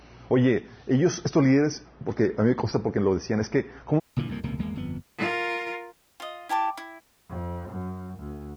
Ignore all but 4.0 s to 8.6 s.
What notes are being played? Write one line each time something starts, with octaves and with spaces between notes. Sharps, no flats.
F#1 A#2 D3 E3
F#1 C2 F2 A#3
D#1 C#2 C3 A#3
G#1 E2 G#3 A#3
G1 F2 B3
F4 A#4
F4 D#5
E4 G4 A5 D6
E4
F2
F#2
D2